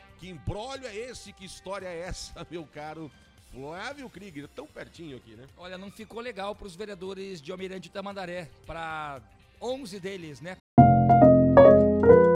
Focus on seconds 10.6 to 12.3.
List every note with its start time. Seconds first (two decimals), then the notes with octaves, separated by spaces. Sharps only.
10.78 F1 F5
11.09 F5
11.22 F2 D#5
11.57 C#5
11.65 G#3 D#5
12.03 A#4
12.09 F3 B4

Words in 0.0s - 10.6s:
Que embrólio é esse? Que história é essa, meu caro Flávio Krieger? Tão pertinho aqui, né? Olha, não ficou legal para os vereadores de Almirante Tamandaré. Para 11 deles, né?